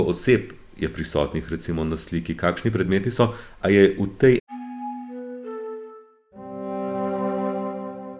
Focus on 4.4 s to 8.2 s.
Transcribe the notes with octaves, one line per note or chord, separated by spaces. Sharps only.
B3 G#5
B4
A4
G3 C4